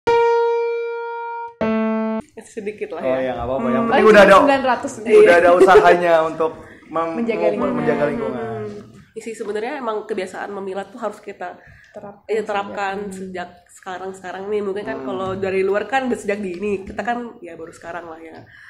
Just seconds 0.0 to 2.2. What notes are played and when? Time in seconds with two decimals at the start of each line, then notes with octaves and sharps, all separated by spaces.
0.07 A#4
1.61 A3